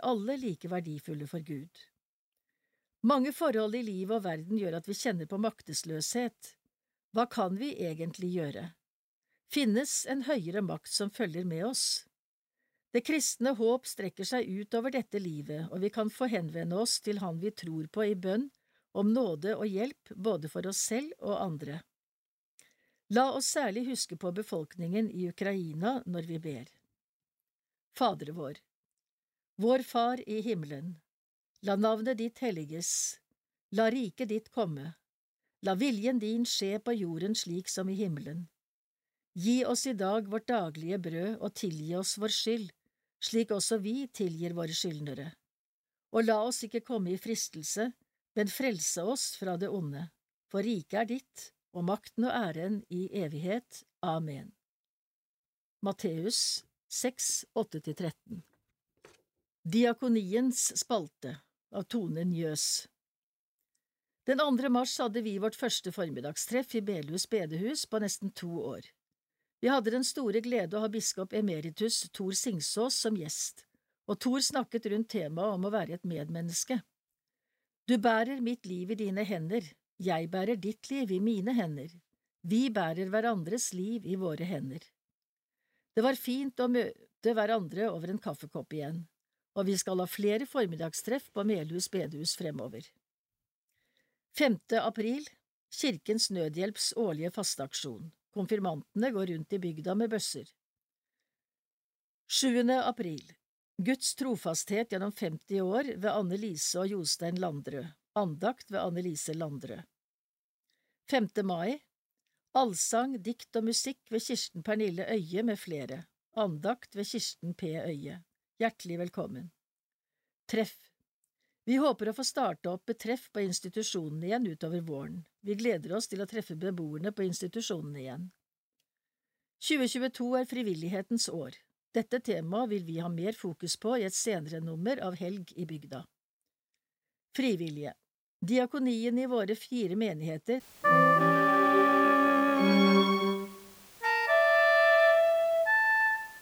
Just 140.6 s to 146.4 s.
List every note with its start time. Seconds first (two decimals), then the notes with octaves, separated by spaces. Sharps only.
140.85 E3 C4 D5
141.20 C#4 G4 D5
142.58 G3 C#6
144.03 A#4 A5
144.28 D5 E5
145.67 A5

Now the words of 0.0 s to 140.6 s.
alle like verdifulle for Gud. Mange forhold i livet og verden gjør at vi kjenner på maktesløshet. Hva kan vi egentlig gjøre? Finnes en høyere makt som følger med oss? Det kristne håp strekker seg ut over dette livet, og vi kan få henvende oss til Han vi tror på i bønn, om nåde og hjelp både for oss selv og andre. La oss særlig huske på befolkningen i Ukraina når vi ber. Fadere vår, vår Far i himmelen, la navnet ditt helliges, la riket ditt komme, la viljen din skje på jorden slik som i himmelen. Gi oss i dag vårt daglige brød og tilgi oss vår skyld, slik også vi tilgir våre skyldnere. Og la oss ikke komme i fristelse, men frelse oss fra det onde, for riket er ditt, og makten og æren i evighet. Amen. Matteus 6, 8–13 Diakoniens spalte av Tone Njøs Den 2. mars hadde vi vårt første formiddagstreff i Belhus bedehus på nesten to år. Vi hadde den store glede å ha biskop emeritus Tor Singsås som gjest, og Tor snakket rundt temaet om å være et medmenneske. Du bærer mitt liv i dine hender, jeg bærer ditt liv i mine hender, vi bærer hverandres liv i våre hender. Det var fint å møte hverandre over en kaffekopp igjen, og vi skal ha flere formiddagstreff på Melhus bedehus fremover. 5. april Kirkens Nødhjelps årlige fasteaksjon. Konfirmantene går rundt i bygda med bøsser. 7. april Guds trofasthet gjennom 50 år ved Anne Lise og Jostein Landrød. Andakt ved Anne Lise Landrød. 5. mai Allsang, dikt og musikk ved Kirsten Pernille Øye med flere. Andakt ved Kirsten P. Øye. Hjertelig velkommen. Treff Vi håper å få starte opp et treff på institusjonene igjen utover våren. Vi gleder oss til å treffe beboerne på institusjonene igjen. 2022 er frivillighetens år. Dette temaet vil vi ha mer fokus på i et senere nummer av Helg i bygda. Frivillige Diakonien i våre fire menigheter